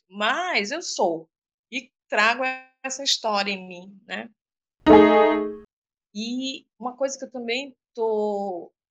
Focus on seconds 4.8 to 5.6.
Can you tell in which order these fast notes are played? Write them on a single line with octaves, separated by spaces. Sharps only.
D#4 A3 G#4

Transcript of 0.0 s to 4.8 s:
Mas eu sou. E trago essa história em mim, né?